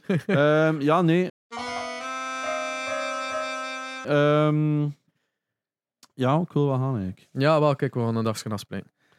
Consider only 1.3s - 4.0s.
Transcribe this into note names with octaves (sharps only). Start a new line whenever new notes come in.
A#3
B3 F#5
F5
E5 F#5
C4
D#5 F5
C#5 D#5
C#5 D#5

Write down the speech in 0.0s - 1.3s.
Ehm, ja, nee.